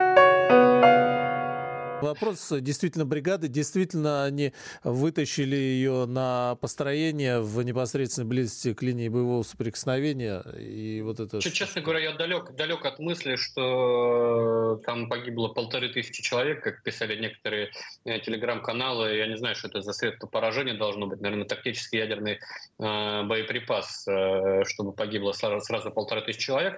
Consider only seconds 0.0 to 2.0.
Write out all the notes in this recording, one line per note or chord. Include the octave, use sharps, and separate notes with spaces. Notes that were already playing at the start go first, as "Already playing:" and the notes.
Already playing: F#4
C#5
B3
F5